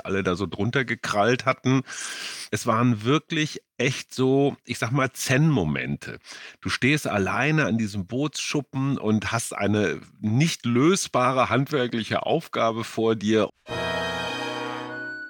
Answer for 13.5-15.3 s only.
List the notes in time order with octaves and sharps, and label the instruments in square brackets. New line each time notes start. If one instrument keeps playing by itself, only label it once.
[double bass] F2 E4 [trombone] B2 [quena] A#4 [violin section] D#5 G#5 G6
[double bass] C#4 D#4
[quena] F#6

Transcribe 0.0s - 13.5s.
alle da so drunter gekrallt hatten. Es waren wirklich echt so, ich sag mal, Zen-Momente. Du stehst alleine an diesem Bootsschuppen und hast eine nicht lösbare handwerkliche Aufgabe vor dir